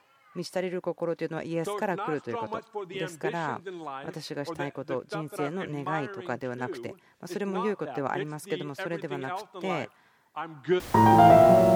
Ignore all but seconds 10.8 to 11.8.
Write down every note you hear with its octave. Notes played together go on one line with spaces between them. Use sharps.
A2 A#5
G5
E3
F5
A#2 E5
F#3